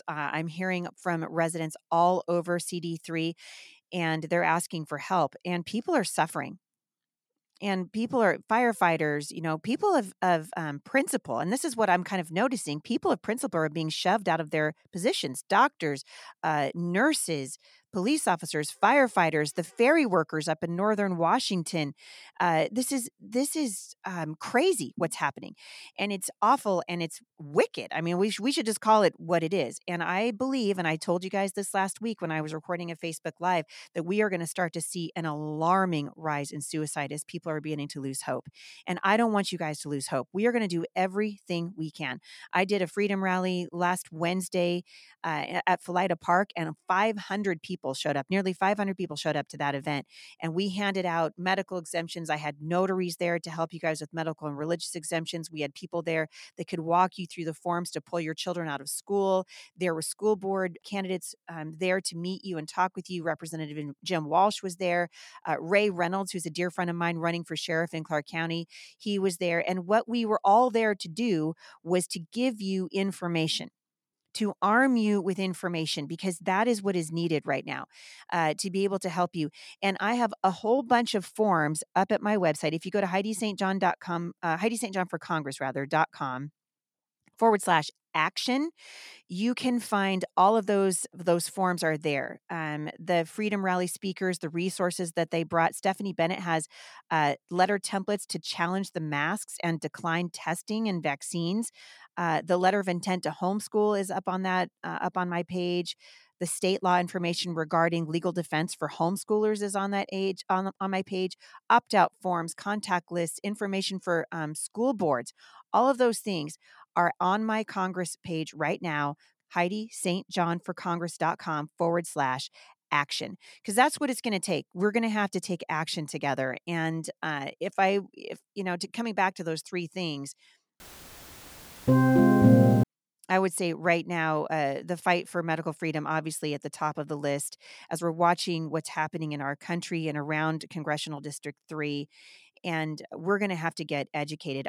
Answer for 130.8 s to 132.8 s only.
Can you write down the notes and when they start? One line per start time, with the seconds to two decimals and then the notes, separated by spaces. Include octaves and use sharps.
131.88 C3 C4 C5
132.16 G#3 F4
132.42 A#2 G3 A#3 C4